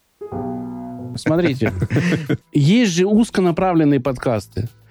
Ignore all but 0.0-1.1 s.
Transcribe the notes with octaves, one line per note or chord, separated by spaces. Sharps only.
G#4
B1 B2 G4
B2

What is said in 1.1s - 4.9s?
Смотрите, есть же узконаправленные подкасты.